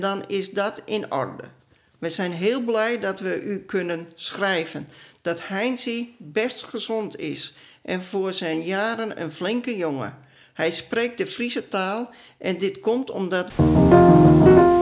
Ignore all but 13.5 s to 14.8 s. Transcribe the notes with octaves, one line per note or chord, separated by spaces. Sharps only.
D#2
F1
F1 F4
D#3
D#2
F1
F#4
F4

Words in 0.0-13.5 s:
dan is dat in orde. We zijn heel blij dat we u kunnen schrijven. Dat Heinzie best gezond is en voor zijn jaren een flinke jongen. Hij spreekt de Friese taal en dit komt omdat